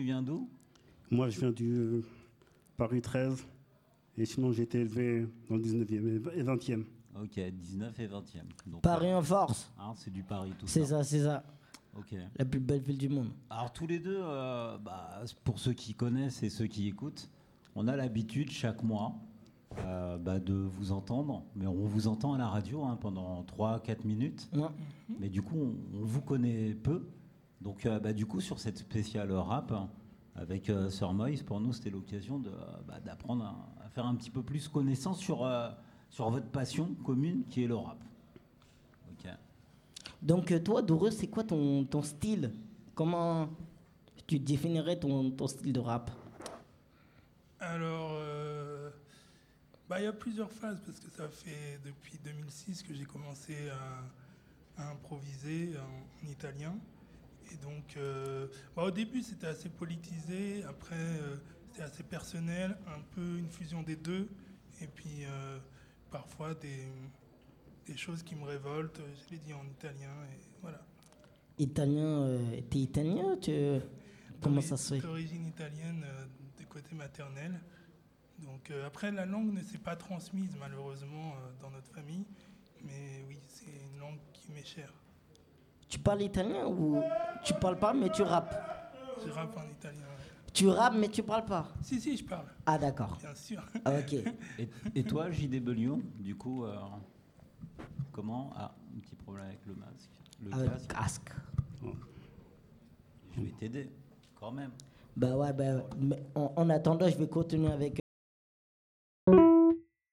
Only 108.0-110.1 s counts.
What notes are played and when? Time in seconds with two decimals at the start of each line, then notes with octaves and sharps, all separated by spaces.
109.27 F#3
109.33 F#4
109.38 E4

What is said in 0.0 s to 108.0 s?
viens d'où? Moi, je viens du euh, Paris 13. Et sinon, j'ai été élevé dans le 19e et 20e. Ok, 19 et 20e. Donc, Paris en force. hein, c'est du Paris, tout C'est ça. ça, c'est ça. Ok. La plus belle ville du monde. Alors tous les deux, euh, bah, pour ceux qui connaissent et ceux qui écoutent, on a l'habitude chaque mois euh, bah, de vous entendre, mais on vous entend à la radio hein, pendant 3-4 minutes, Ouais. mais du coup on, on vous connaît peu. Donc euh, bah, du coup sur cette spéciale rap hein, avec Sir Moïse, pour nous c'était l'occasion d'apprendre à, à faire un petit peu plus connaissance sur, sur votre passion commune qui est le rap. Ok. Donc euh, toi, Doreur, c'est quoi ton, ton style? Comment tu définirais ton, ton style de rap? Alors, euh, bah, il y a plusieurs phases parce que ça fait depuis 2006 que j'ai commencé à, à improviser en, en italien. Et donc, euh, bah, au début, c'était assez politisé. Après, euh, c'était assez personnel, un peu une fusion des deux. Et puis, euh, parfois, des, des choses qui me révoltent. Je l'ai dit en italien. Et voilà. Italien, euh, t'es italien tu... Comment ça se fait? D'origine italienne euh, du côté maternel. Donc euh, après, la langue ne s'est pas transmise malheureusement euh, dans notre famille. Mais oui, c'est une langue qui m'est chère. Tu parles italien ou tu parles pas mais tu rappes? Je rappe en italien. Tu rappes mais tu parles pas Si, si, je parle. Ah d'accord. Bien sûr. Ah, ok. Et, et toi, JW, du coup, euh, comment Ah, un petit problème avec le masque. Le Avec casque. casque. Je vais t'aider, quand même. Bah ouais, bah, mais en, en attendant, je vais continuer avec,